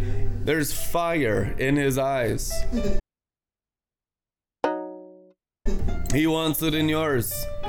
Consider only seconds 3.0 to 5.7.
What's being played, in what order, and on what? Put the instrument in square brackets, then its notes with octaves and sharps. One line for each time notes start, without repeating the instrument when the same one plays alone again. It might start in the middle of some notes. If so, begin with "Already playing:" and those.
[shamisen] F#3 D#4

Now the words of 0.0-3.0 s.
There's fire in his eyes.